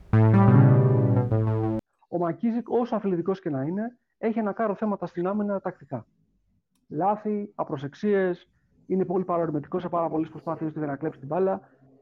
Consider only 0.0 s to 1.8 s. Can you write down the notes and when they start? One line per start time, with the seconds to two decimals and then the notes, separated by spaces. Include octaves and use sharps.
0.13 A2
0.34 G3
0.48 B2
0.54 C#3
1.16 B2
1.31 A2
1.47 A2
1.63 A2